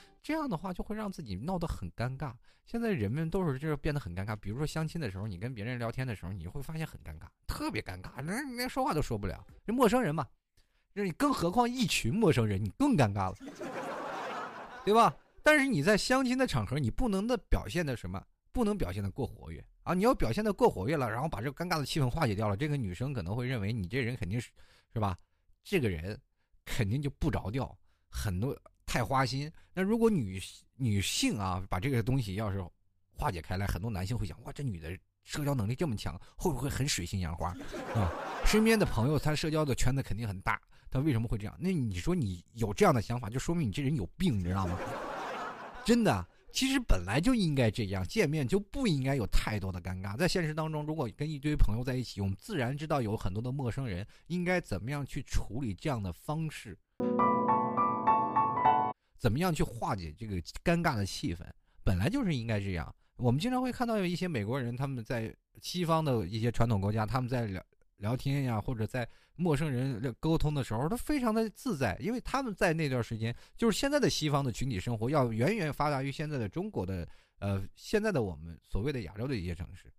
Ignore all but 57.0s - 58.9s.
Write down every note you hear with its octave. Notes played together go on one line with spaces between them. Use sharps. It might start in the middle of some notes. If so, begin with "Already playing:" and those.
Already playing: A2 F#3 B3
B5 D6
A5 C#6
B5 D6
A5 C#6
A5 C#6
B5
F#5 A5